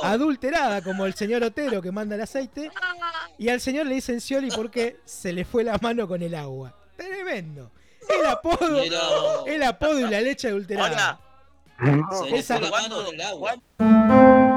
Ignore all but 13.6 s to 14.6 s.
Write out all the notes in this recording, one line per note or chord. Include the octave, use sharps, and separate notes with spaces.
A3
C4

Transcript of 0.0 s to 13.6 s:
adulterada como el señor Otero que manda el aceite, y al señor le dicen Scioli porque se le fue la mano con el agua. Tremendo. El apodo, Pero- el apodo y la leche adulterada. Ahora, Se le fue la mano ¿cuánto, en el agua.